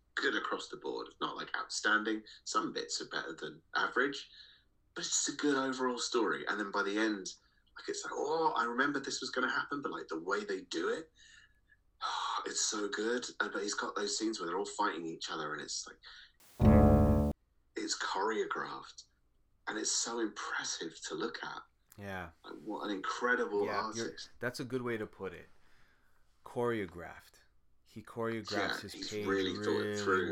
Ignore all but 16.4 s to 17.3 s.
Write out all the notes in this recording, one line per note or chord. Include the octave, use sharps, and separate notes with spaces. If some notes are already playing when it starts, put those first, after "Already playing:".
F#1 D2 G#2